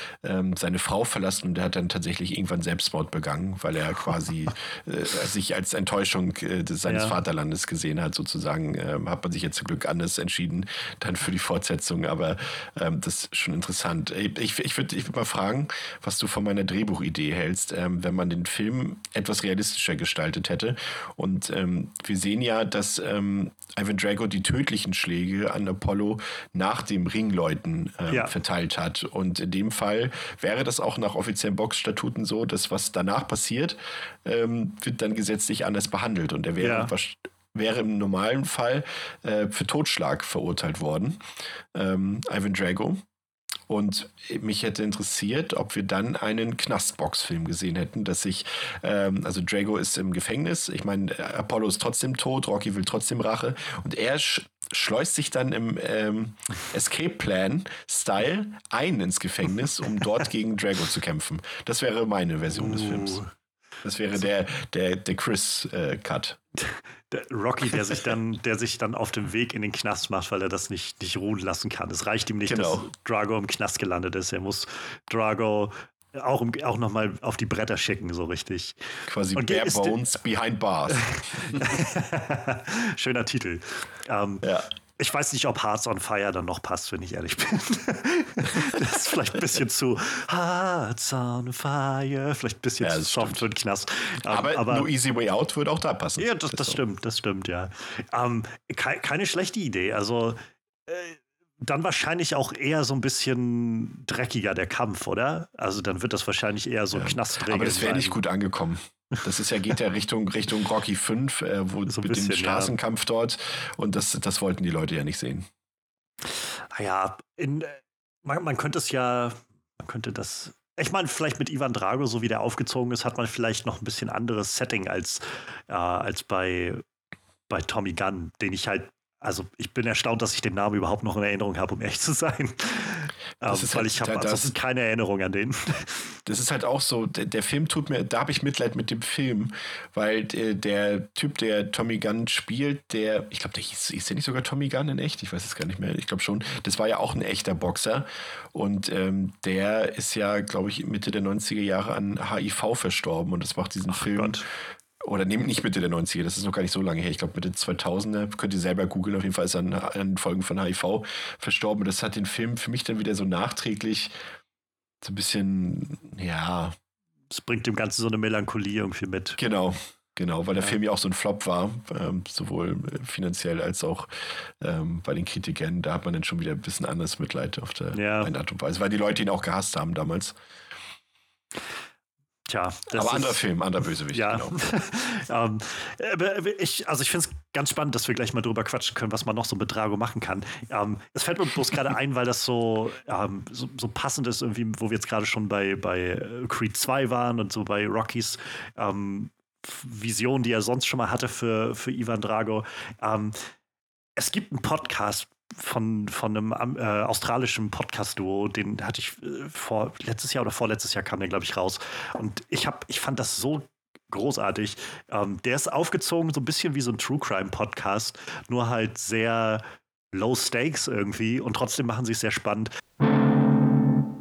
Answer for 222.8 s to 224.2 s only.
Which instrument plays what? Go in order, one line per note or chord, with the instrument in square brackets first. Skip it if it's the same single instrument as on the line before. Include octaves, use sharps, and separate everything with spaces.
[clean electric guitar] C#2 D3 A3 C4 A4